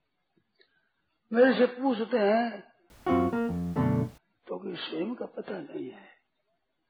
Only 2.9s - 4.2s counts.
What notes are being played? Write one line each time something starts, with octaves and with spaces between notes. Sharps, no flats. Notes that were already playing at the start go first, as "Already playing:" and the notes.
F#2 C4 F4 F#4
A#3
F2
F#2 B2 D3 A3 D4